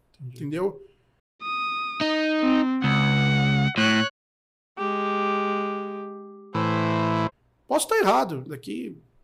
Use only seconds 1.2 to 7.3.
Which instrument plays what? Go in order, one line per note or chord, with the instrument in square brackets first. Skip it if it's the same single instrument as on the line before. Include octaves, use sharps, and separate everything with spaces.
[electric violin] D#6
[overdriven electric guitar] D#4
[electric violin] C4
[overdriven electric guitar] C#2 [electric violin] F#5
[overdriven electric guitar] A2 [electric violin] C#5 F#6
[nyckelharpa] G#3 G4
[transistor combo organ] A2 E3 [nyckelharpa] C5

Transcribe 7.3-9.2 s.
Posso estar errado, daqui